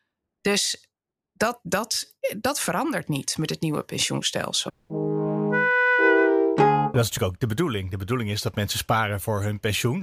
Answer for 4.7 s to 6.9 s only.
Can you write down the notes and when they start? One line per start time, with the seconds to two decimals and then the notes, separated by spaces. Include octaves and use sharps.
4.91 D#3 G#3
5.52 B4
6.00 E4 G4 A#4
6.58 D2 G#4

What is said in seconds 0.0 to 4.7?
Dus dat, dat, dat verandert niet met het nieuwe pensioenstelsel.